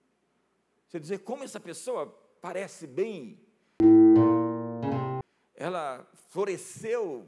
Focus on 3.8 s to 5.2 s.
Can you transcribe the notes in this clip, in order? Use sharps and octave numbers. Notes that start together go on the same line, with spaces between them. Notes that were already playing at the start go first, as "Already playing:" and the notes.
Already playing: A2
A#2
C#3
C3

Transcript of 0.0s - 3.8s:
Você dizer, como essa pessoa parece bem,